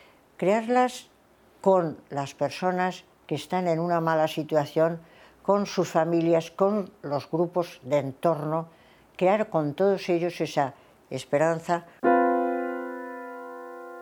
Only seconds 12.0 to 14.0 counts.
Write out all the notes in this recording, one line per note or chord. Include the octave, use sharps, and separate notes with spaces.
C4 F4 B4